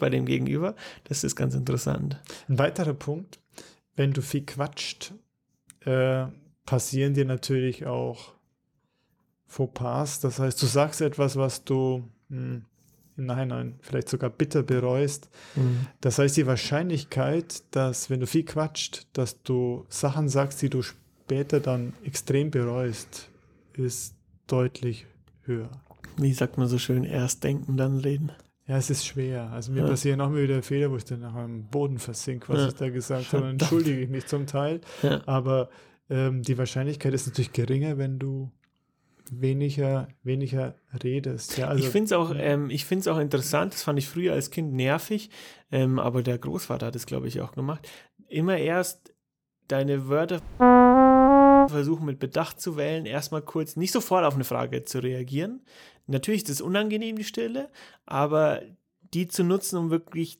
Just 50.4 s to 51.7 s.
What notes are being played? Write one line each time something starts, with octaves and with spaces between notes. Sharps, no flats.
B3
C4
C#4